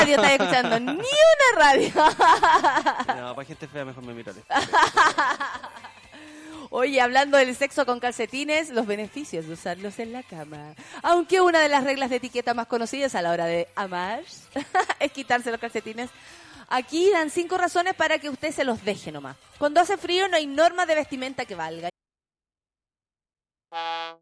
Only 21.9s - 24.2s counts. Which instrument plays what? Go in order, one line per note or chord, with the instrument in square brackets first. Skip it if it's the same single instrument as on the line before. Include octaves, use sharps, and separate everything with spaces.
[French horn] E3 [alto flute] G#5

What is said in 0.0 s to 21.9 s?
radio estás escuchando, ni una radio. No, para gente fea mejor me miraré. Oye, hablando del sexo con calcetines, los beneficios de usarlos en la cama. Aunque una de las reglas de etiqueta más conocidas a la hora de amar es quitarse los calcetines. Aquí dan cinco razones para que usted se los deje nomás. Cuando hace frío no hay norma de vestimenta que valga.